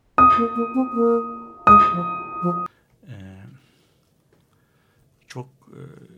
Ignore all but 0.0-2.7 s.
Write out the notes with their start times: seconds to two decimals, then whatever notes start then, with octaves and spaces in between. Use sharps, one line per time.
0.18 C4 D#6
0.37 A#3
0.56 A#3
0.74 C4
0.93 A#3
1.67 G#3 D#6
1.92 F3
2.42 F3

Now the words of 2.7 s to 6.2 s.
e, çok e,